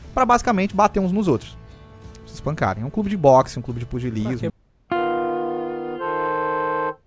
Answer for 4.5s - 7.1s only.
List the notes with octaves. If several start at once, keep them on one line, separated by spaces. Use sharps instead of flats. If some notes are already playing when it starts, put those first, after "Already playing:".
D#3 B3 F4
D#3 A4 C5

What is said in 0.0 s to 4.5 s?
para basicamente bater uns nos outros. Se espancarem. É um clube de boxe, um clube de Pra que pugilismo.